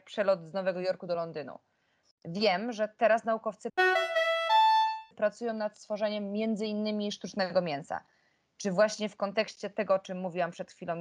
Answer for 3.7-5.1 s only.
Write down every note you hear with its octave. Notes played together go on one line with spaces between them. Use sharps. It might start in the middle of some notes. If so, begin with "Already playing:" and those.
F#4
E5
E5
A5